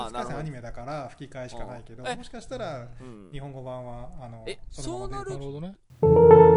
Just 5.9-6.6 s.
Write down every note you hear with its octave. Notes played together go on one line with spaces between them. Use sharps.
F2 C#3 E3 A4
A#4
A4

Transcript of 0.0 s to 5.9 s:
呪術アニメだから吹き替えしかないけど、もしかしたらん日本語版は、あの、えのままそうなるなるほどね。